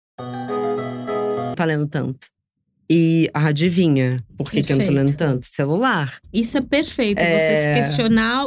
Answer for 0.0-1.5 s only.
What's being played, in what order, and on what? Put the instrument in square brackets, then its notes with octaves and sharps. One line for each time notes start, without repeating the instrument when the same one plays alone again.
[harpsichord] B2 F#5
G5
G#3 B3 D#4 F#5
F5
B2 E5
G#3 B3 D#4 E5
B2 F5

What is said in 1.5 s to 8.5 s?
tá lendo tanto? E adivinha por que, que eu não tô lendo tanto? Celular. Isso é perfeito. É. Você se questionar